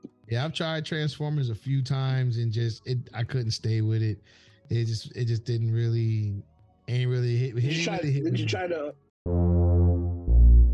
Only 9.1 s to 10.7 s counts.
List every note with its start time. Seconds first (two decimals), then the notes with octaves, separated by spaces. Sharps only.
9.26 F2
10.28 A#1